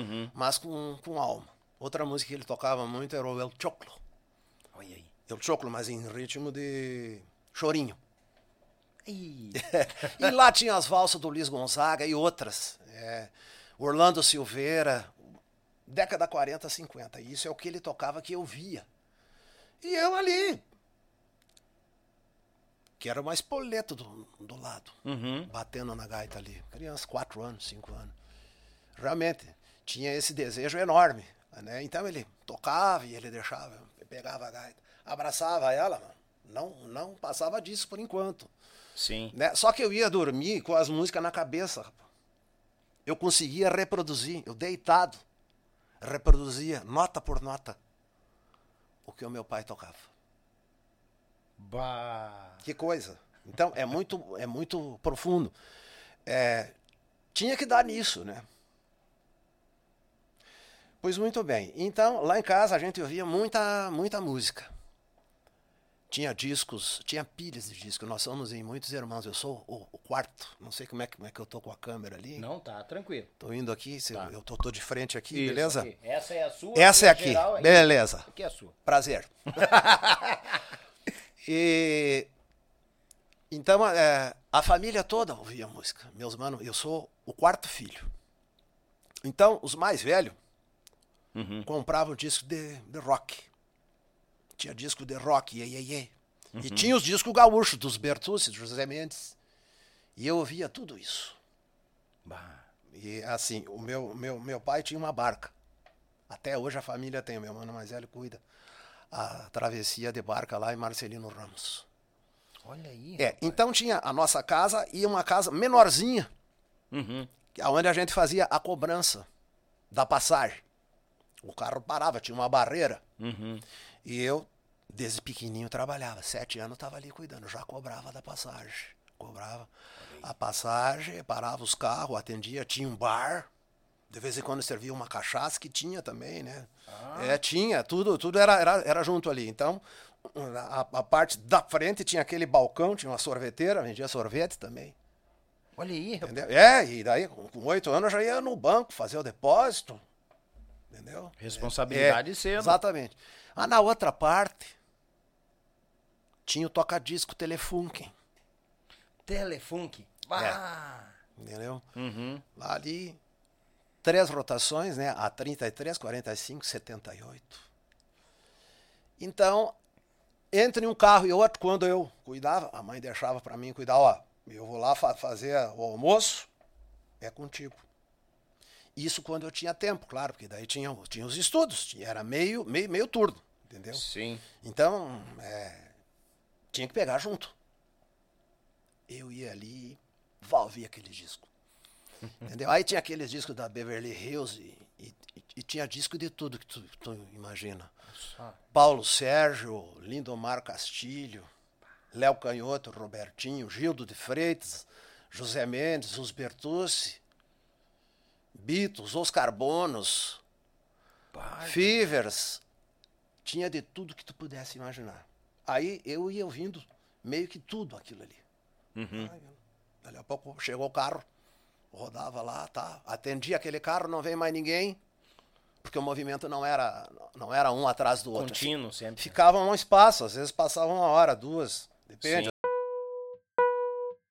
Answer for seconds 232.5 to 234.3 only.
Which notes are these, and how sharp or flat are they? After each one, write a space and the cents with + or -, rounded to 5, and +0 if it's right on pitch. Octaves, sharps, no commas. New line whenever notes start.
B4 +0
B4 -15